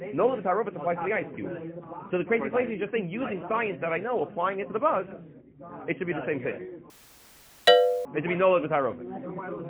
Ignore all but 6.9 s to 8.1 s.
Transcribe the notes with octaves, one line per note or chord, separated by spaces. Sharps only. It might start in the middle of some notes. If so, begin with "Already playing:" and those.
B4 D5 F5